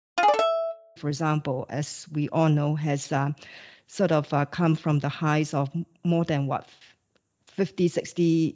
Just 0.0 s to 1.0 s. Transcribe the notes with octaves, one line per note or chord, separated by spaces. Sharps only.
F4
G#4
D5
A4
E5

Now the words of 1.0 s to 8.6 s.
for example, as we all know, has uh, sort of uh, come from the highs of more than what 50, 60,